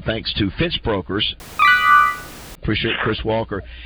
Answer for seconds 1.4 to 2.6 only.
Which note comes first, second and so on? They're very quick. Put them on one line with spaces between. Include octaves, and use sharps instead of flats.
D#6 D6 B6 F#6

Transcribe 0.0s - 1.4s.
Thanks to Fence Brokers.